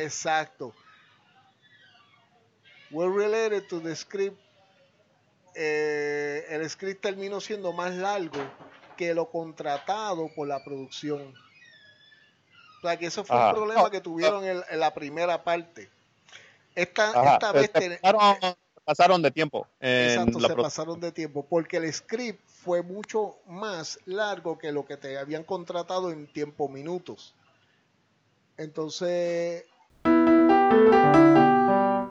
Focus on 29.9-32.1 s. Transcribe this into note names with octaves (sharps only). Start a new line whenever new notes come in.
B3 E4
E4
B3
G4
A3 B3 A4
A4
G4
D3
E4
B2 G4
G3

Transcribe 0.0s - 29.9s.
Exacto. Were related to the script. eh, el script terminó siendo más largo que lo contratado por la producción. O sea que eso fue Ajá. un problema No, que tuvieron en, en la primera parte. Esta, esta vez se ten- pasaron, pasaron de tiempo. Exacto, se pasaron de tiempo porque el script fue mucho más largo que lo que te habían contratado en tiempo minutos. Entonces,